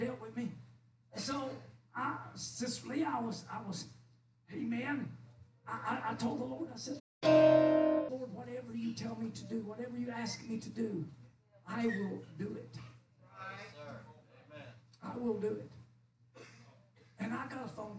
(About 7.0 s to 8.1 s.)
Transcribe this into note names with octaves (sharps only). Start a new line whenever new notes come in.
F2 C3 F3 D4 D#4 E5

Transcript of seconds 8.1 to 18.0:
Lord, whatever you tell me to do, whatever you ask me to do, I will do it. sir amen I will do it. And I got a phone